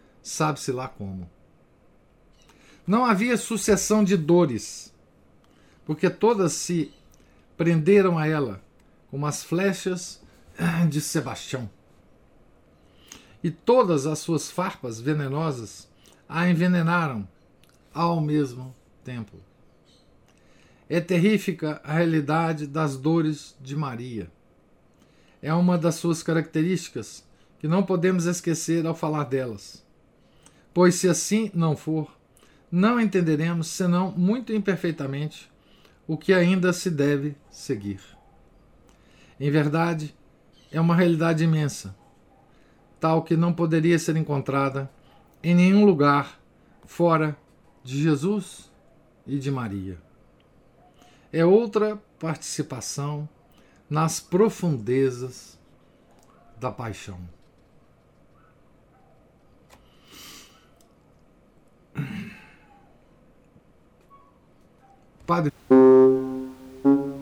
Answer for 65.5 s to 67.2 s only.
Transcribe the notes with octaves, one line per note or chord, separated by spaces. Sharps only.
C3
C#3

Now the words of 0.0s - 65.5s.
sabe-se lá como. Não havia sucessão de dores, porque todas se prenderam a ela como as flechas de Sebastião e todas as suas farpas venenosas a envenenaram ao mesmo tempo. É terrífica a realidade das dores de Maria. É uma das suas características que não podemos esquecer ao falar delas. Pois, se assim não for, não entenderemos, senão muito imperfeitamente, o que ainda se deve seguir. Em verdade, é uma realidade imensa tal que não poderia ser encontrada em nenhum lugar fora de Jesus e de Maria. É outra participação nas profundezas da paixão. Padre